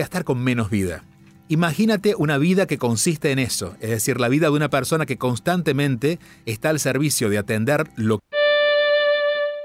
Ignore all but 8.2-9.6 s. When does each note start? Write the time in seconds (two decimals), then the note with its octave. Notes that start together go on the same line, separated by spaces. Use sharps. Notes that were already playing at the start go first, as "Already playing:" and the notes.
8.34 D5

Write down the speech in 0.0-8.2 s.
estar con menos vida. Imagínate una vida que consiste en eso, es decir, la vida de una persona que constantemente está al servicio de atender lo